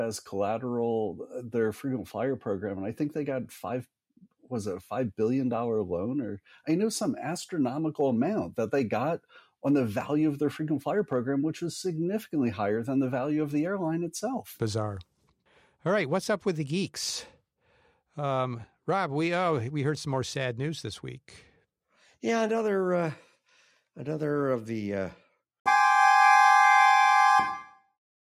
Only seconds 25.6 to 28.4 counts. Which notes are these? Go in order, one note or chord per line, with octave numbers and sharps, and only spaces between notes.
G5 G#5 C6 D6